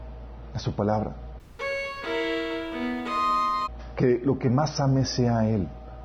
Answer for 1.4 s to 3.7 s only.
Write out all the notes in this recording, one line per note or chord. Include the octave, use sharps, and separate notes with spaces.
C#5
E4 A#4
B3
D#5 C6